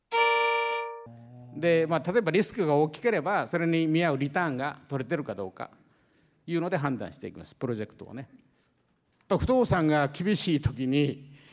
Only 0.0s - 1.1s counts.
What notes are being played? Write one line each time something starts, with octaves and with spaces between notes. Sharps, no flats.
A#4 D5